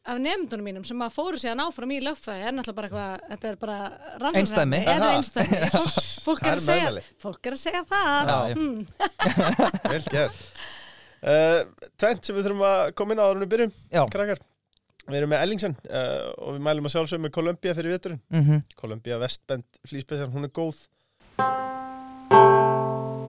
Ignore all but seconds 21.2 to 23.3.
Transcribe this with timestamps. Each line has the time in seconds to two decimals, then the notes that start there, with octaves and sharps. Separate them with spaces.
21.39 C4
22.31 C3 A3